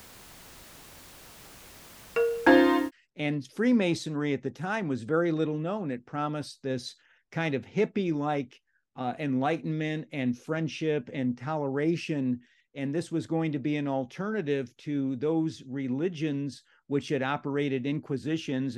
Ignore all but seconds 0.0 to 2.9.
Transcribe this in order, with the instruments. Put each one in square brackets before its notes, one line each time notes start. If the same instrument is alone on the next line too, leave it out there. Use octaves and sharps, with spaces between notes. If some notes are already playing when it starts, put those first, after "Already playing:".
[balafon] A#4
[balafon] C#4 [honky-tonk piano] D#4 F4 C5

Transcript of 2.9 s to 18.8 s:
And Freemasonry at the time was very little known. It promised this kind of hippie like uh, enlightenment and friendship and toleration and this was going to be an alternative to those religions which had operated inquisitions.